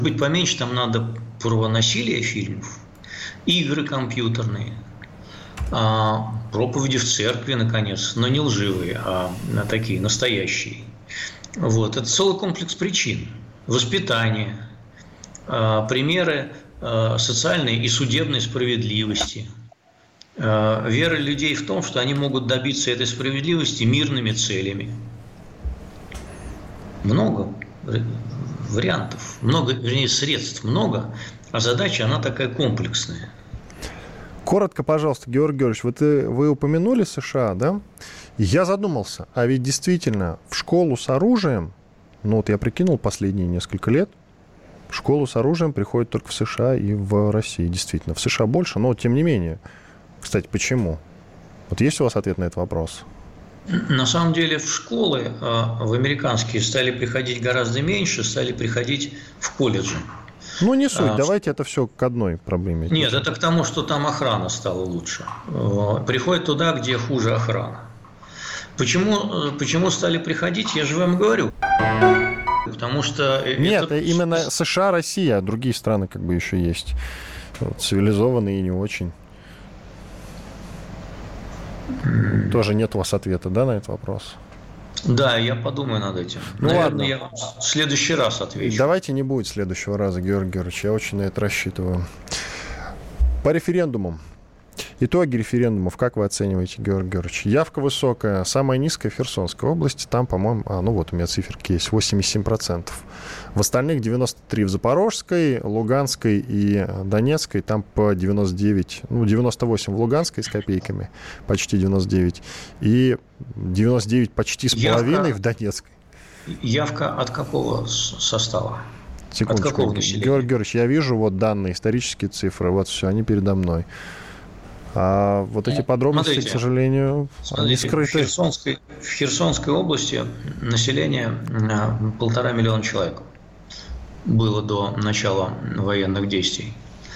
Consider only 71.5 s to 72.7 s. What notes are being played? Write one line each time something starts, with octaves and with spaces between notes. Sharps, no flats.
G5
A2
F#4
C#7
B5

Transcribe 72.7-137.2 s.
потому что... Нет, это... именно США, Россия, а другие страны как бы еще есть. Вот, цивилизованные и не очень. Тоже нет у вас ответа, да, на этот вопрос? Да, я подумаю над этим. Ну Наверное, ладно. я в следующий раз отвечу. Давайте не будет следующего раза, Георгий Георгиевич. Я очень на это рассчитываю. По референдумам. Итоги референдумов, как вы оцениваете, Георгий Георгиевич? Явка высокая, самая низкая в Херсонской области, там, по-моему, а, ну вот у меня циферки есть, 87%. В остальных 93 в Запорожской, Луганской и Донецкой, там по 99, ну 98 в Луганской с копейками, почти 99, и 99 почти с половиной в Донецкой. Явка от какого состава? Секундочку. От какого населения? Георгий Георгиевич, я вижу вот данные, исторические цифры, вот все, они передо мной. А вот эти подробности, Смотрите, к сожалению, смотрите, они скрыты. В Херсонской, в Херсонской области население а, полтора миллиона человек было до начала военных действий.